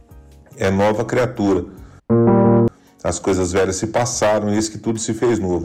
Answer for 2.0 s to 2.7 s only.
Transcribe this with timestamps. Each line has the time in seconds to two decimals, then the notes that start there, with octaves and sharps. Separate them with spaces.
2.10 A#2
2.27 G3
2.44 A#2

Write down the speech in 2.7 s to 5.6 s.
As coisas velhas se passaram e eis que tudo se fez novo.